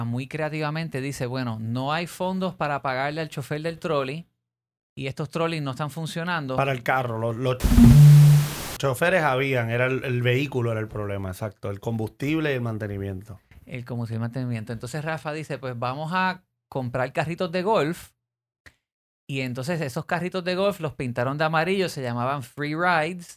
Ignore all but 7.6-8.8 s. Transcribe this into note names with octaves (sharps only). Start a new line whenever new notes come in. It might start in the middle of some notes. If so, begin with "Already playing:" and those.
C#4
B3
A#3
B2
D3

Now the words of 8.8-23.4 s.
choferes habían, era el, el vehículo era el problema, exacto. El combustible y el mantenimiento. El combustible y mantenimiento. Entonces Rafa dice, pues vamos a comprar carritos de golf. Y entonces esos carritos de golf los pintaron de amarillo, se llamaban Free Rides.